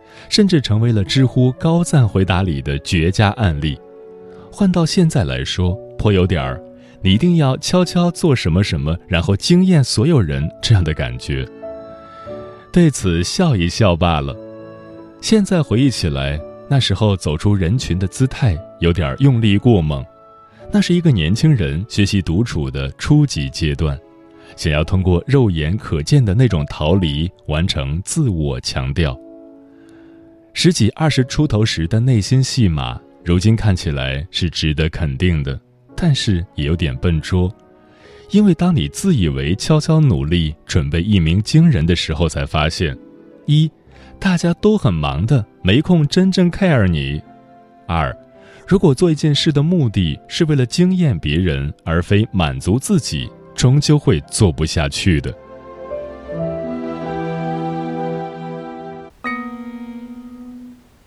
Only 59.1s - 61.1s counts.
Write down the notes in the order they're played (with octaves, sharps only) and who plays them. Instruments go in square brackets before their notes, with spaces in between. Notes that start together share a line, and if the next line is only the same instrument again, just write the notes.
[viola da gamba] A#3 [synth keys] B3 [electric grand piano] D#6 A#6 C#7